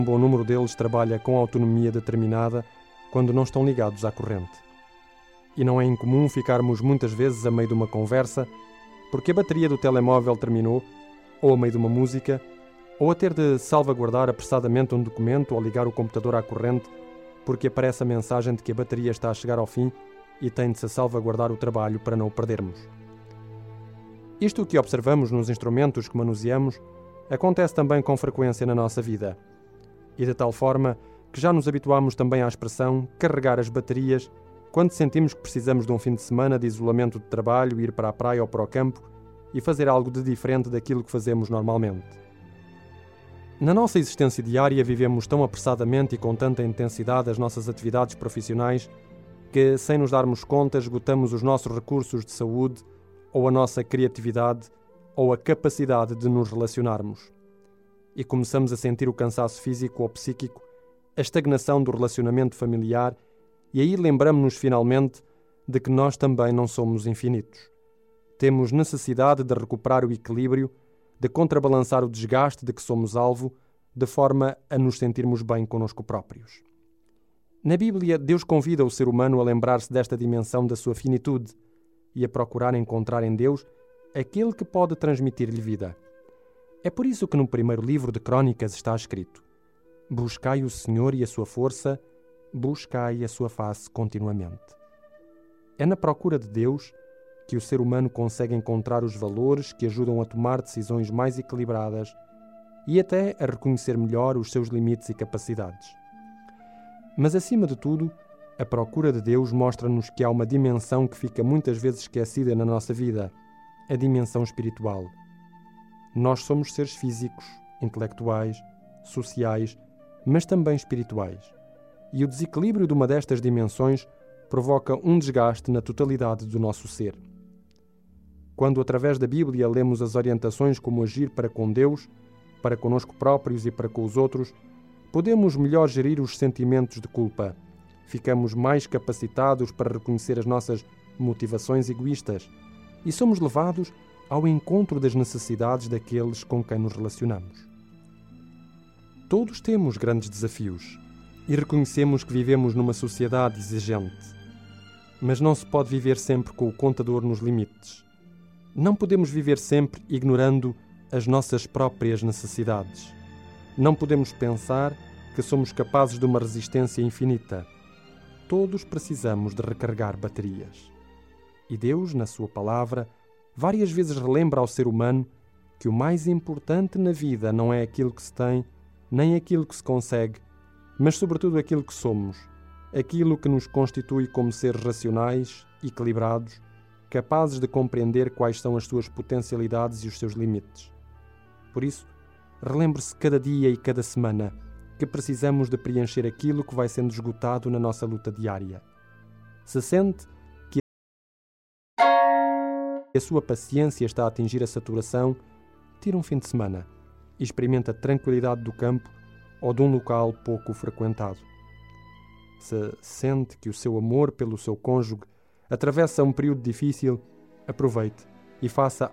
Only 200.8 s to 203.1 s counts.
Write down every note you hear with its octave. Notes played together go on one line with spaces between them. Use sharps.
C#4 C#5 F5 A#5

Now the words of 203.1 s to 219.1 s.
a sua paciência está a atingir a saturação, tira um fim de semana e experimenta a tranquilidade do campo ou de um local pouco frequentado. Se sente que o seu amor pelo seu cônjuge atravessa um período difícil, aproveite e faça